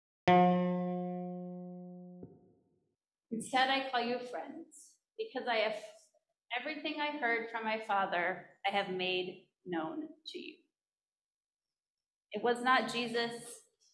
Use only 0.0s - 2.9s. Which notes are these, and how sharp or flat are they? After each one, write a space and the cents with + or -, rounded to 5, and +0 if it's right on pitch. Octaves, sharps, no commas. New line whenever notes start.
F3 +45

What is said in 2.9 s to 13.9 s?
Instead, I call you friends, because I have everything I heard from my Father, I have made known to you. It was not Jesus